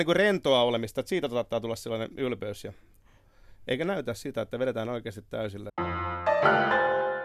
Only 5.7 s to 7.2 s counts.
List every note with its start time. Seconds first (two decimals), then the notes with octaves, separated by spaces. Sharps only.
5.78 F2
6.26 D5 D#5 A5
6.42 C#2 A3 G4 A4 F6 F#6
6.71 C5 G#5 A6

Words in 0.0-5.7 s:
kuin rentoa olemista, että siitä saattaa tulla sellainen ylpeys ja eikä näytä sitä, että vedetään oikeasti täysillä,